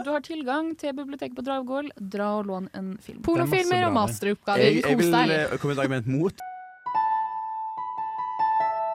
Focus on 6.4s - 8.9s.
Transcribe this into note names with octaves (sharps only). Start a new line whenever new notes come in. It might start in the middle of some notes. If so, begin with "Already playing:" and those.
Already playing: F#5
B5
A5
B5
A5
B5
A5
E5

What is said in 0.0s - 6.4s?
du har tilgang til biblioteket på Dragvoll, dra og lån en film. Pornofilmer og masteroppgaver. Jeg, jeg vil eh, komme med et argument mot,